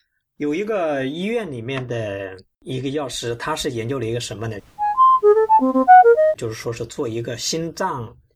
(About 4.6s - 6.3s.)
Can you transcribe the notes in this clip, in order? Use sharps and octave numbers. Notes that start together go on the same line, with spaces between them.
G#5
C6
G#4
A4
A5
C4
C4
F#5
A#4
D#5